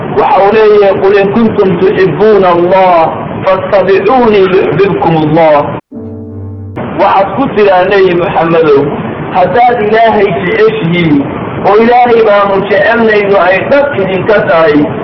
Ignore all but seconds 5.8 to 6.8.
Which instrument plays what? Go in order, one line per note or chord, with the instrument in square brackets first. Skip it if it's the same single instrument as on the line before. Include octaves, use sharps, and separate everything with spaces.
[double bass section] G2 [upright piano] A#2 A3 D4
[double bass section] G2